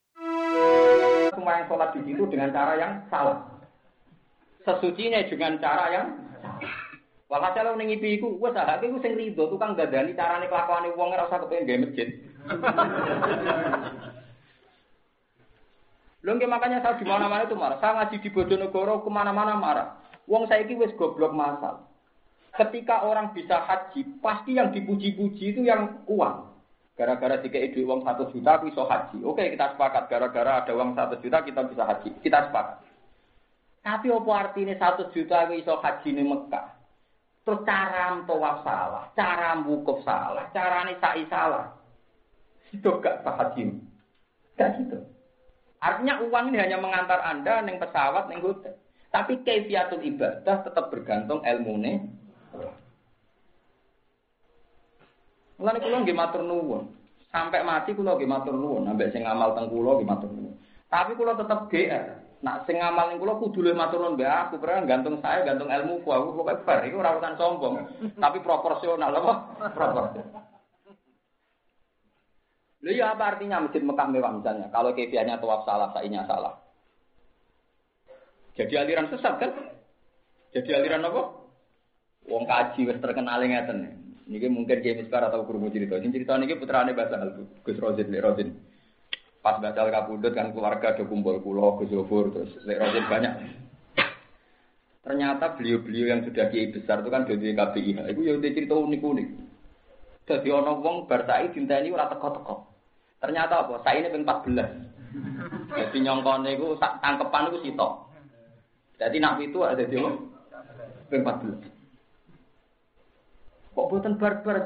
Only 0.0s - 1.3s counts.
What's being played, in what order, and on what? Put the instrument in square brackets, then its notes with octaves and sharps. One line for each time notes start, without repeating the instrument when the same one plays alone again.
[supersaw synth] E4 E5
[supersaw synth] F#4 F#5 [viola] B4
[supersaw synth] E4 E5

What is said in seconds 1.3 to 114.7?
semua yang sholat di situ dengan cara yang salah. Sesucinya dengan cara yang Walhasil lo ning iku, wes ah iku sing rido tukang dadani carane kelakuane wong ora usah kepengin masjid. Lho nggih makanya saya di mana-mana itu marah. Saya ngaji di Bojonegoro ke mana-mana marah. Wong saya ini wes goblok masal. Ketika orang bisa haji, pasti yang dipuji-puji itu yang uang. Gara-gara tiga duit uang satu juta, aku bisa haji. Oke, kita sepakat. Gara-gara ada uang satu juta, kita bisa haji. Kita sepakat. Tapi apa artinya satu juta aku bisa haji di Mekah? Terus cara tawaf salah, cara wukuf salah, cara sa'i salah. Itu gak sah haji. Gak gitu. Artinya uang ini hanya mengantar Anda neng pesawat, neng hotel. Tapi kaifiatul ibadah tetap bergantung ilmu nih. Mulane kula nggih matur nuwun. Sampai mati kula nggih matur nuwun, ambek sing ngamal teng kula nggih matur nuwun. Tapi kula tetap GR. Nak sing ngamal ning kula kudu luwih matur nuwun aku, pernah gantung saya, gantung ilmu ku aku pokoke bar iku ora urusan sombong, tapi proporsional apa? Proporsional. Lha ya apa artinya masjid Mekah mewah misalnya? Kalau kebiasaannya tawaf salah, sainya salah. Jadi aliran sesat kan? Jadi aliran apa? Wong kaji wis terkenal ngeten. Niki mungkin Kiai Miskar atau krungu cerita. Sing cerita niki putrane Basal Gus Rozin Lek Rozin pas batal kabudut kan keluarga ada kumpul pulau Gus Zofur terus Lek Rozin banyak. Ternyata beliau-beliau yang sudah kiai besar itu kan jadi KPIH. Itu ya cerita unik-unik. Jadi ono wong bar sai dinteni ora teko-teko. Ternyata apa? Saya ini ping 14. Jadi nyongkone iku sak tangkepan iku sitok. Jadi nak itu ada di ping 14. Kok boten barbar